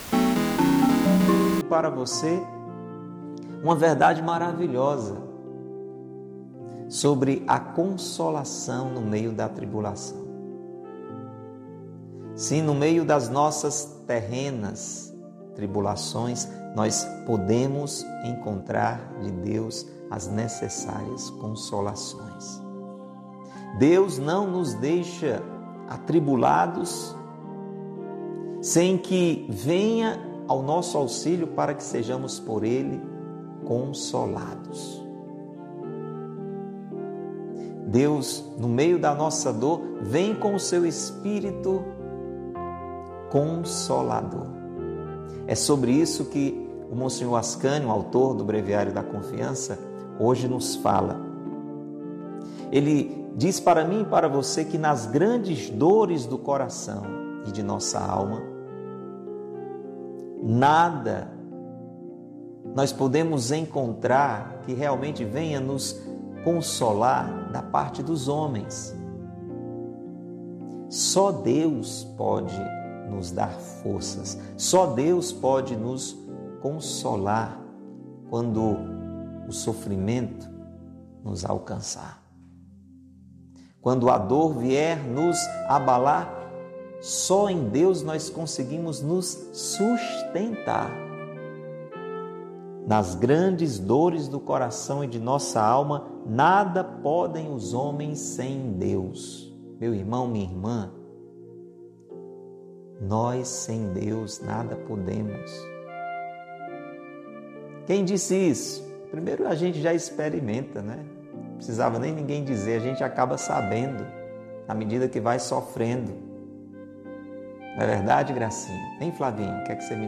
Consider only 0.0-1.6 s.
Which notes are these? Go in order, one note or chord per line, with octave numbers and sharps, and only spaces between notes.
F#3 A3 B3
E3 G#3
D#3 F#3 C#4
B3
E3 G#3
F#3
E3 G#3
E4